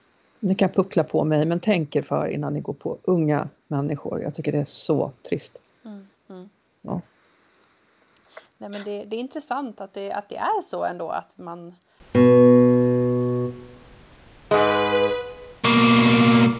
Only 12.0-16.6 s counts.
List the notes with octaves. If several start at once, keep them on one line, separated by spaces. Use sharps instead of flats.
B2
G#2 G#3 B4
B2 A#3